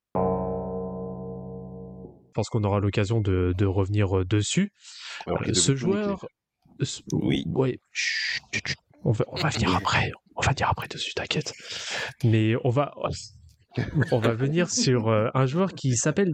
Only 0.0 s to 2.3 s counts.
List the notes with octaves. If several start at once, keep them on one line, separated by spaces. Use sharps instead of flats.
C2 F#2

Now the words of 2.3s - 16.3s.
pense qu'on aura l'occasion de, de revenir euh, dessus. Alors Euh, ce joueur, Oui. ouais, chut, chut, chut. On va, on va venir après, on va dire après dessus, t'inquiète. Mais on va, on va venir sur euh, un joueur qui s'appelle